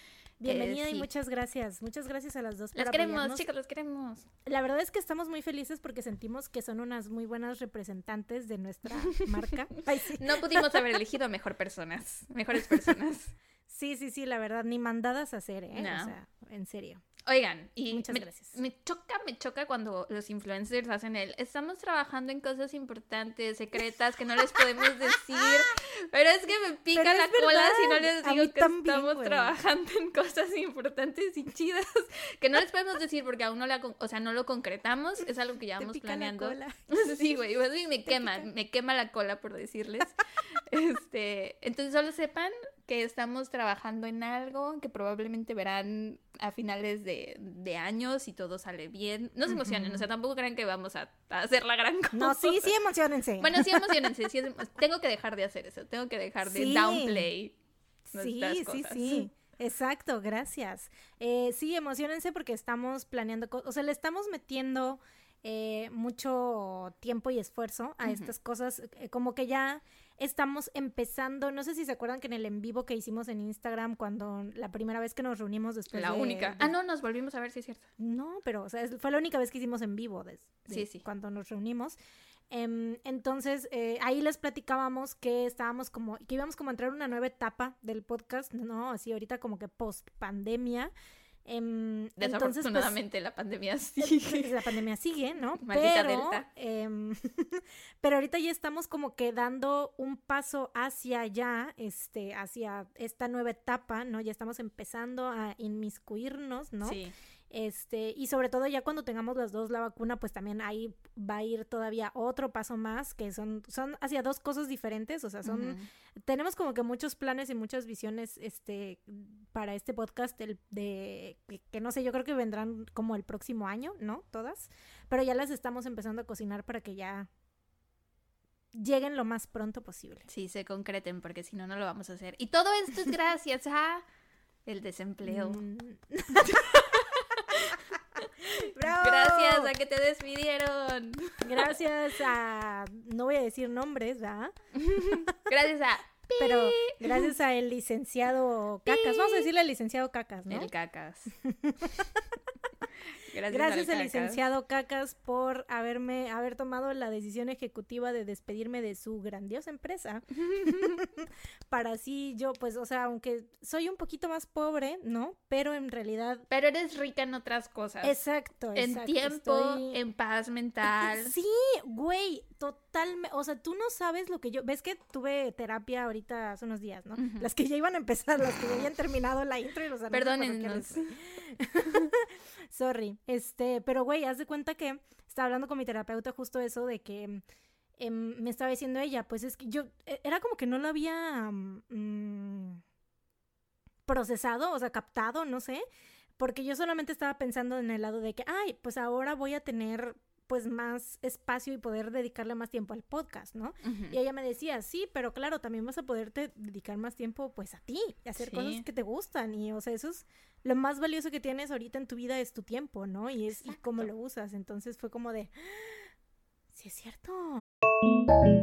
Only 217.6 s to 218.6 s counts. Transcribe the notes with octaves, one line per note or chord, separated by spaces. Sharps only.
A4 E5 C#6 E7
A3 B3
D2 E4 C#5 D#5 G#5 A5
B2 F3 G#3 D5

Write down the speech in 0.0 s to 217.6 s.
Bienvenida Eh, y sí. muchas gracias. Muchas gracias a las dos Las queremos, apoyarnos. chicos, las queremos. La verdad es que estamos muy felices porque sentimos que son unas muy buenas representantes de nuestra marca. Ay, sí. No pudimos haber elegido a mejor personas, mejores personas. sí, sí, sí, la verdad, ni mandadas a hacer, ¿eh? No. O sea, en serio. Oigan, y Muchas me, gracias. me choca, me choca cuando los influencers hacen el, estamos trabajando en cosas importantes, secretas, que no les podemos decir, pero es que me pica Pero la cola verdad, si no les digo que también, estamos trabajando en cosas importantes y chidas, que no les podemos decir porque aún no la, o sea, no lo concretamos, es algo que ya Te vamos pica la planeando. cola. Sí, güey, me quema, me quema la cola por decirles. Este, entonces solo sepan que estamos trabajando en algo que probablemente verán a finales de, de años y todo sale bien. No se emocionen, o sea, tampoco crean que vamos a, a hacer la gran cosa. No, sí, sí, emocionense. Bueno, sí, emocionense. sí, tengo que dejar de hacer eso. Tengo que dejar de Sí. downplay Sí, sí, sí. Exacto, gracias. Eh, sí, emocionense porque estamos planeando cosas, o sea, le estamos metiendo eh, mucho tiempo y esfuerzo a estas cosas, eh, como que ya estamos empezando, no sé si se acuerdan que en el en vivo que hicimos en Instagram cuando la primera vez que nos reunimos después La de- única. de- Ah, no, nos volvimos a ver, sí es cierto. no, pero o sea, fue la única vez que hicimos en vivo desde Sí, sí. cuando nos reunimos. Em, entonces, eh, ahí les platicábamos que estábamos como, que íbamos como a entrar en una nueva etapa del podcast, ¿no? Así ahorita como que post pandemia. Entonces, pues, Desafortunadamente la pandemia sí. entonces, la pandemia sigue, ¿no? Maldita pero, Delta. em, pero ahorita ya estamos como que dando un paso hacia allá, este, hacia esta nueva etapa, ¿no? Ya estamos empezando a inmiscuirnos, ¿no? Sí. Este, y sobre todo ya cuando tengamos las dos la vacuna, pues también ahí va a ir todavía otro paso más, que son, son hacia dos cosas diferentes, o sea, son, tenemos como que muchos planes y muchas visiones, este, para este podcast, el, de, que, que no sé, yo creo que vendrán como el próximo año, ¿no? Todas, pero ya las estamos empezando a cocinar para que ya lleguen lo más pronto posible. Sí, se concreten, porque si no, no lo vamos a hacer. Y todo esto es gracias a el desempleo. Mm. ¡Bravo! Gracias a que te despidieron. Gracias a, no voy a decir nombres, ¿verdad? Gracias a Pero gracias a el licenciado Cacas, vamos a decirle al licenciado Cacas, ¿no? el cacas. Gracias, Gracias al licenciado Cacas por haberme, haber tomado la decisión ejecutiva de despedirme de su grandiosa empresa. Para así yo, pues, o sea, aunque soy un poquito más pobre, ¿no? Pero en realidad, Pero eres rica en otras cosas. exacto, en exacto, tiempo, estoy- en paz mental. Sí, güey, totalmente. O sea, tú no sabes lo que yo. Ves que tuve terapia ahorita hace unos días, ¿no? Las que ya iban a empezar, las que ya habían terminado la intro y los Perdónennos. Sorry. Este, pero güey, haz de cuenta que estaba hablando con mi terapeuta justo eso de que em, me estaba diciendo ella, pues es que yo e- era como que no lo había mm, procesado, o sea, captado, no sé, porque yo solamente estaba pensando en el lado de que, ay, pues ahora voy a tener pues más espacio y poder dedicarle más tiempo al podcast, ¿no? Y ella me decía, sí, pero claro, también vas a poderte dedicar más tiempo pues a ti, y hacer Sí. cosas que te gustan y o sea, eso es lo más valioso que tienes ahorita en tu vida es tu tiempo, ¿no? Y es y cómo lo usas. Entonces fue como de Sí es cierto.